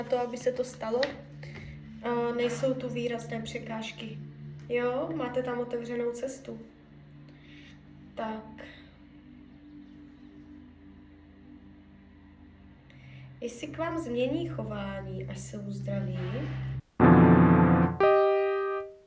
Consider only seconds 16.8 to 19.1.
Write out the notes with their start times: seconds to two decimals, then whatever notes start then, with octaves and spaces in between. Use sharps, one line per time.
16.99 F2 B2 D3 E3 F3
18.00 G4 D#5